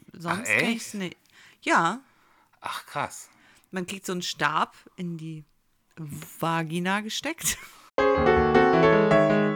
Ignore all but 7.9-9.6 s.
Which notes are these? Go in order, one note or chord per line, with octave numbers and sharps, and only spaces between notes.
C#4 G#4 C5
D#2 G#4
F#4 A4
D#2
C4 F#4 A4
E3
A4 C#5
G#3
D#3 C#5 E5
G#3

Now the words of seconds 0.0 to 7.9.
sonst Ach, kenn echt? ich's nicht. Ja, Ach krass. man kriegt so einen Stab in die Vagina gesteckt.